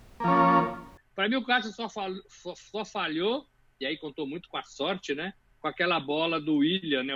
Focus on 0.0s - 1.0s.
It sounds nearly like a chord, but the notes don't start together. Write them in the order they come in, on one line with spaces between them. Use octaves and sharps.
A#3 F3 C#4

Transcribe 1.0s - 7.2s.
Para mim, o Cássio só, falhou, só falhou, e aí contou muito com a sorte, né? Com aquela bola do William, né?